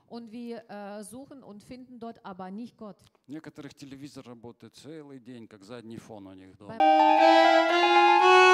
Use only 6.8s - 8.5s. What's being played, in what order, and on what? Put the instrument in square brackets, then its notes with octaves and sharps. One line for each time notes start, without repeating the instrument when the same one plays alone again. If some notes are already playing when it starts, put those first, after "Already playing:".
Already playing: [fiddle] D#4 [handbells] G5
[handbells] A5
G#5
[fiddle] E4 [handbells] G5
[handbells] F5
[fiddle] F4 [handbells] F5
[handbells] G#5
G#5
A5
[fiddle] F#4